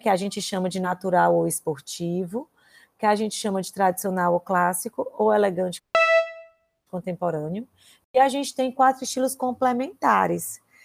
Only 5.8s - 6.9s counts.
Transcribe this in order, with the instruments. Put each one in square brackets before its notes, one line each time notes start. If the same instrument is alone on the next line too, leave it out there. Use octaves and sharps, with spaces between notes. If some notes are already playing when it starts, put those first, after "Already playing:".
[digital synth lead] E5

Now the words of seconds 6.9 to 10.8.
contemporâneo, e a gente tem quatro estilos complementares,